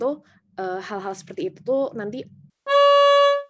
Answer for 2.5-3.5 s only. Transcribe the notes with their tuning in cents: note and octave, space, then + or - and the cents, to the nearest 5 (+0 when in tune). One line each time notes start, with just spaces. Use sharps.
C#5 +40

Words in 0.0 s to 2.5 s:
itu hal hal-hal seperti itu tuh nanti